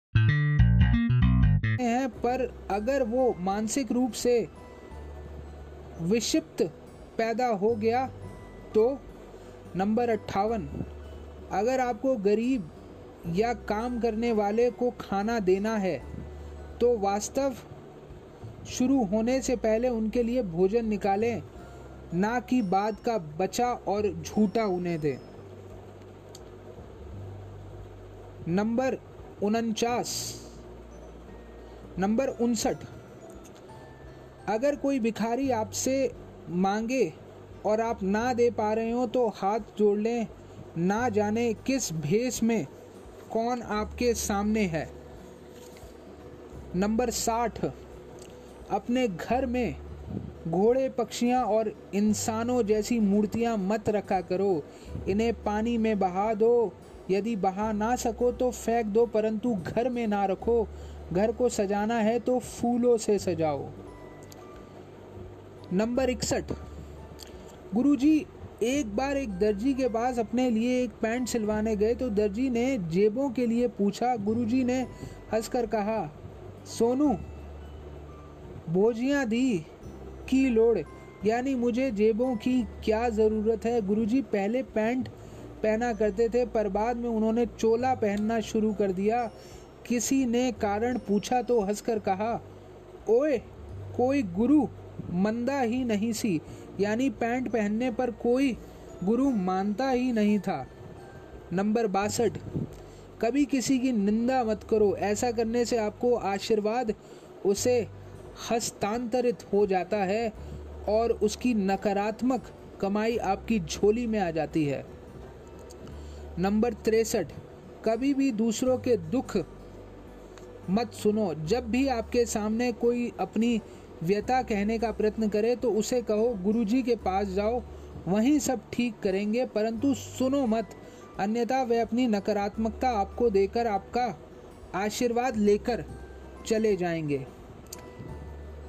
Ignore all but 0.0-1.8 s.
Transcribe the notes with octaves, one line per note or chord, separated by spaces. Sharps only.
A2
D3
A#1
A#1
A#3
B2
B1
G1
A2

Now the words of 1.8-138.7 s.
हैं, पर अगर वो मानसिक रूप से विषिप्त पैदा हो गया तो नंबर अट्ठावन, अगर आपको गरीब या काम करने वाले को खाना देना है तो वास्तव शुरू होने से पहले उनके लिए भोजन निकालें। ना कि बाद का बचा और झूठा उन्हें दे। नंबर उनचास। नंबर उनसठ। अगर कोई भिखारी आपसे मांगे और आप ना दे पा रहे हो तो हाथ जोड़ लें। ना जाने किस भेष में कौन आपके सामने है। नंबर साठ। अपने घर में घोड़े, पक्षियाँ और इंसानों जैसी मूर्तियाँ मत रखा करो। इन्हें पानी में बहा दो। यदि बहा ना सको तो फेंक दो, परंतु घर में ना रखो। घर को सजाना है तो फूलों से सजाओ। नंबर इकसठ। गुरुजी, एक बार एक दर्जी के पास अपने लिए एक पैंट सिलवाने गए तो दर्जी ने जेबों के लिए पूछा। गुरुजी ने हंसकर कहा, सोनू, बोझियाँ दी। की लोड़। यानी मुझे जेबों की क्या ज़रूरत है? गुरुजी पहले पैंट पहना करते थे, पर बाद में उन्होंने चोला पहनना शुरू कर दिया। किसी ने कारण पूछा तो हंसकर कहा, ओए, कोई गुरु मंदा ही नहीं सी। यानी पैंट पहनने पर कोई गुरु मानता ही नहीं था। नंबर बासठ। कभी किसी की निंदा मत करो। ऐसा करने से आपको आशीर्वाद, उसे हस्तांतरित हो जाता है और उसकी नकारात्मक कमाई आपकी झोली में आ जाती है। नंबर तिरसठ, कभी भी दूसरों के दुख मत सुनो। जब भी आपके सामने कोई अपनी व्यथा कहने का प्रयत्न करे तो उसे कहो, गुरुजी के पास जाओ, वहीं सब ठीक करेंगे, परंतु सुनो मत। अन्यथा वे अपनी नकारात्मकता आपको देकर आपका आशीर्वाद लेकर चले जाएँगे।